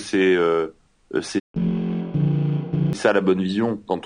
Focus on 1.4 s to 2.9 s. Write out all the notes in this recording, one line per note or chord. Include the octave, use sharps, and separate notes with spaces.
F3 A3
D3 F3
D3 F3